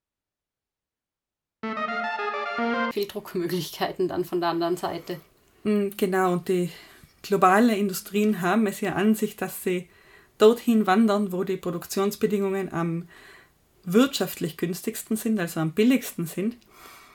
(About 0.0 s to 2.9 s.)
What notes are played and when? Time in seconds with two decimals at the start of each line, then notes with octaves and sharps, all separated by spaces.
1.63 A3
1.77 D#5
1.88 F5
2.04 A5
2.19 G#4
2.34 D5
2.46 F5
2.58 A#3
2.74 C5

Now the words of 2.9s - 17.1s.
viel Druckmöglichkeiten dann von der anderen Seite. Mm, genau, und die globalen Industrien haben es ja an sich, dass sie dorthin wandern, wo die Produktionsbedingungen am wirtschaftlich günstigsten sind, also am billigsten sind.